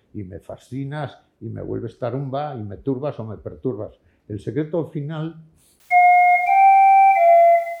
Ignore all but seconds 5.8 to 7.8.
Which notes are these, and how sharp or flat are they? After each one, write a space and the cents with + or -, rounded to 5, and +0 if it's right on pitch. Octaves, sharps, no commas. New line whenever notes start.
F5 +40
G5 -10
F5 -40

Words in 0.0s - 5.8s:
y me fascinas y me vuelves tarumba y me turbas o me perturbas. El secreto final,